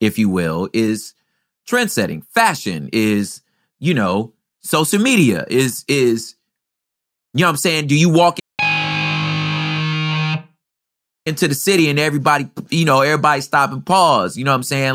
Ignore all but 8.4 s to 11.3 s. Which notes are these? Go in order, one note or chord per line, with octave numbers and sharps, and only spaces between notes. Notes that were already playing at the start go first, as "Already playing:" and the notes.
D#3 G#5